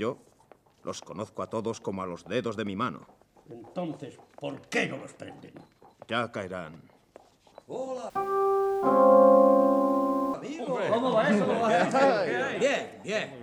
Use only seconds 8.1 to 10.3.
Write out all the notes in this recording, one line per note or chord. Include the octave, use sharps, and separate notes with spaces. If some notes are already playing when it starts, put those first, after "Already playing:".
G4
G#3 C4 C#4 F4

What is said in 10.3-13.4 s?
amigo. ¿Cómo va eso? Bien, bien,